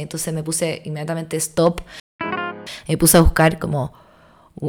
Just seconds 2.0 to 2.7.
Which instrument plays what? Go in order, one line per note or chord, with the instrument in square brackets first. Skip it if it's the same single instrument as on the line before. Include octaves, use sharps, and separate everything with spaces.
[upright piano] G#2 F3 G#3 B3 D#4 [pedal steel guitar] E4
[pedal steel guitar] F#4
F4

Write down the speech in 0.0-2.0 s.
Entonces me puse inmediatamente stop,